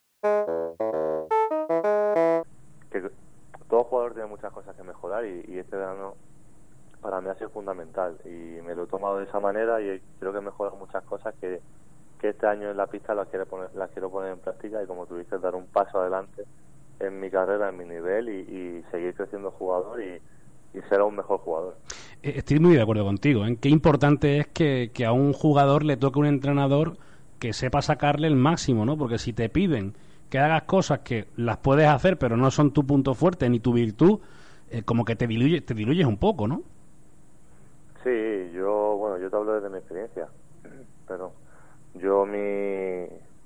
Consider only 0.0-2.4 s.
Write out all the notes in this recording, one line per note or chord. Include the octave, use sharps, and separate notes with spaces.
G#3
E2
A2
D#2
A4
D#4
E3
G#3
E3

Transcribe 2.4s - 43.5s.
que todo jugador tiene muchas cosas que mejorar y, y este verano para mí ha sido fundamental y me lo he tomado de esa manera y creo que he mejorado muchas cosas que, que este año en la pista las quiero poner las quiero poner en práctica y como tú dices dar un paso adelante en mi carrera en mi nivel y, y seguir creciendo jugador y, y ser un mejor jugador Eh, Estoy muy de acuerdo contigo. ¿eh? Qué importante es que, que a un jugador le toque un entrenador que sepa sacarle el máximo, ¿no? Porque si te piden que hagas cosas que las puedes hacer, pero no son tu punto fuerte ni tu virtud, eh, como que te, diluye, te diluyes un poco, ¿no? Sí, yo, bueno, yo te hablo desde mi experiencia, pero yo mi,